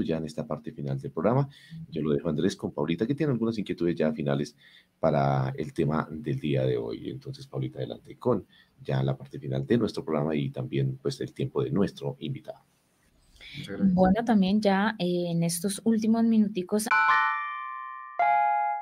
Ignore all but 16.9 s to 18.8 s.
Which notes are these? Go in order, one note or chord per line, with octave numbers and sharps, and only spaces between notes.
A5 C6 E6 F#6 D7
C6 D6 A6 A#6 D7
F5 G#5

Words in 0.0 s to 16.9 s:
ya en esta parte final del programa. Yo lo dejo Andrés con Paulita, que tiene algunas inquietudes ya finales para el tema del día de hoy. Entonces, Paulita, adelante con ya la parte final de nuestro programa y también pues el tiempo de nuestro invitado. Bueno, también ya eh, en estos últimos minuticos,